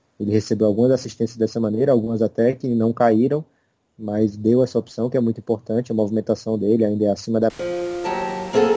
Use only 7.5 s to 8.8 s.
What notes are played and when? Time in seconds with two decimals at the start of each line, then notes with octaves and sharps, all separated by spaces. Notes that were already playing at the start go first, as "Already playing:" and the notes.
7.59 F3
8.04 D#2 F#3 G4 A#4 A5
8.53 A#3 C4 F4 G#4 A4 F#5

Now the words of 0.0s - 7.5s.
Ele recebeu algumas assistências dessa maneira, algumas até que não caíram, mas deu essa opção que é muito importante, a movimentação dele ainda é acima da